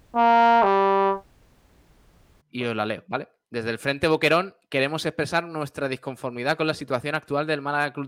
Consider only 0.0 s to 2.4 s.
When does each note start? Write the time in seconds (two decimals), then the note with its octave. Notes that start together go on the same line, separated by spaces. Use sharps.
0.16 A#3
0.63 G3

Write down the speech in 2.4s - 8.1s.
y os la leo, ¿vale? Desde el Frente Boquerón queremos expresar nuestra disconformidad con la situación actual del Málaga Club